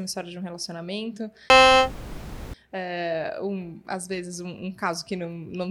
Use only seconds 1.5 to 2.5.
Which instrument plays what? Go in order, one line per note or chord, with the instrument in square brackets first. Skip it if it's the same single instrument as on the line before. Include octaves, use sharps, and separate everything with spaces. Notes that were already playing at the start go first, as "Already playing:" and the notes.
Already playing: [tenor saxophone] C4